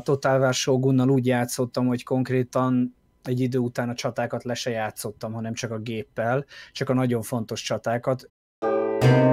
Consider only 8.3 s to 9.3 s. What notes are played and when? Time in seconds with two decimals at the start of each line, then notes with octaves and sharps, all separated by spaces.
8.62 A2 G4
9.01 C3 D#3 B3 C4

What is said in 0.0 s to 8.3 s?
Total War Shogunnal úgy játszottam, hogy konkrétan egy idő után a csatákat le se játszottam, hanem csak a géppel, csak a nagyon fontos csatákat,